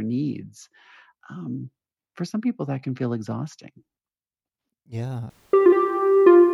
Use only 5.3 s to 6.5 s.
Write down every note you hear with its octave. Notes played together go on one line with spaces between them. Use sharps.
G4
F4
G4
F4